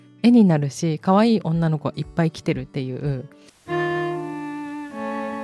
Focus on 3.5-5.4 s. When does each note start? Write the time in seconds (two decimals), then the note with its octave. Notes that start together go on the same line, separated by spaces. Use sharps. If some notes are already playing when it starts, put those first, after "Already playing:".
3.68 D#3 F4
4.12 D4
4.92 A3 C#4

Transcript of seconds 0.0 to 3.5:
絵になるし可愛い女の子がいっぱい来てるっていう